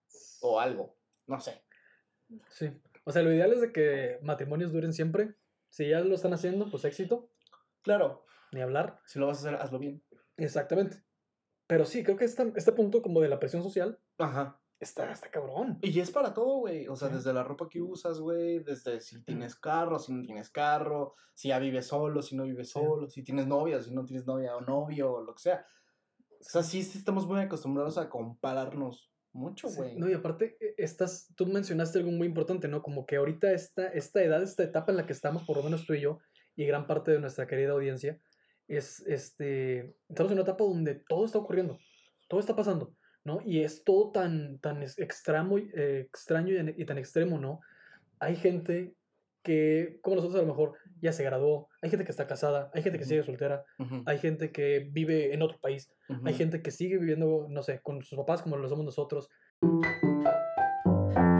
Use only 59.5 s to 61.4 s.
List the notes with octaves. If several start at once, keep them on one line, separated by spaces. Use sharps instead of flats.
E3
B6
D3
E5
G5
G1
F2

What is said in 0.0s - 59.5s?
O algo. No sé. Sí. O sea, lo ideal es de que matrimonios duren siempre. Si ya lo están haciendo, pues éxito, Claro, ni hablar. si lo vas a hacer, hazlo bien. Exactamente. Pero sí, creo que este, este punto como de la presión social Ajá. está, está cabrón. Y es para todo, güey. O sea, Sí. desde la ropa que usas, güey, desde si tienes carro, si no tienes carro, si ya vives solo, si no vives Sí. solo, si tienes novia, si no tienes novia o novio, o lo que sea. O sea, sí, sí estamos muy acostumbrados a compararnos mucho, Sí, güey. No, y aparte, e- estás, tú mencionaste algo muy importante, ¿no? Como que ahorita esta, esta edad, esta etapa en la que estamos, por lo menos tú y yo, y gran parte de nuestra querida audiencia, es, este, estamos en una etapa donde todo está ocurriendo, todo está pasando, ¿no? Y es todo tan, tan extremo, eh, extraño y, y tan extremo, ¿no? Hay gente que, como nosotros a lo mejor, ya se graduó, hay gente que está casada, hay gente que sigue soltera, hay gente que vive en otro país, hay gente que sigue viviendo, no sé, con sus papás como lo somos nosotros.